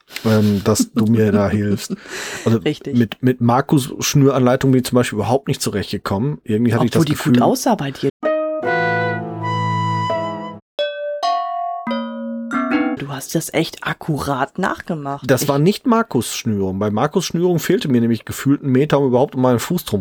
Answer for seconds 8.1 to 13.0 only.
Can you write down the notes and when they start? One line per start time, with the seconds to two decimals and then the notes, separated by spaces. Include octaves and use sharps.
8.23 D#4 D#5
8.63 A2 E3 F4 F#4 B4 F5
9.41 B5
10.10 G#2 E3 E5
10.79 D5
11.23 F5 F#5 C#6
11.87 A#3 C#5
12.51 B3 C#4 F6
12.71 C4 D4 D#4 B4